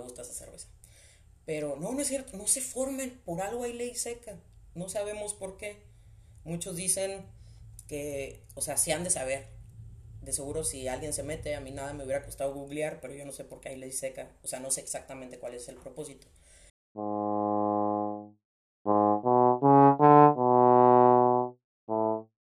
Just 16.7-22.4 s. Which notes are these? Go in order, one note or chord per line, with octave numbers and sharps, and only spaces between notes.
G#2
G#2
B2
C#3
D3
B2
A2